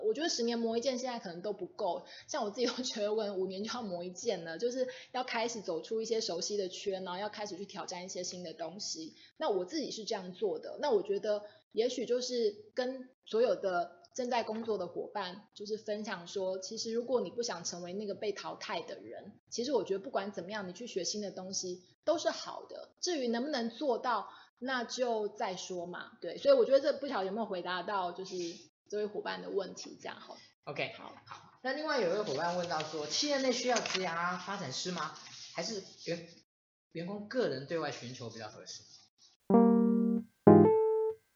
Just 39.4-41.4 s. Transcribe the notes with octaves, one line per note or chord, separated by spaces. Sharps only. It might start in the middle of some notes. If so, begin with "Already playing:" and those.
G3 A#3
G#2 E3 G#3 D#4 F4 G4
A4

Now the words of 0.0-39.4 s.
我觉得十年磨一剑，现在可能都不够。像我自己都觉得，我五年就要磨一剑了，就是要开始走出一些熟悉的圈，然后要开始去挑战一些新的东西。那我自己是这样做的。那我觉得，也许就是跟所有的。正在工作的伙伴就是分享说，其实如果你不想成为那个被淘汰的人，其实我觉得不管怎么样，你去学新的东西都是好的。至于能不能做到，那就再说嘛。对，所以我觉得这不晓得有没有回答到就是这位伙伴的问题，这样好。OK，好，好。那另外有一位伙伴问到说，企业内需要职涯发展师吗？还是员员工个人对外寻求比较合适？